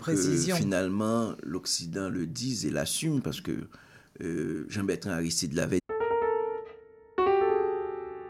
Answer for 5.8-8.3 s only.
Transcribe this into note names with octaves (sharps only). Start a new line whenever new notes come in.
A4
A#4
A#4
A4
F#4
G4
A4
G#4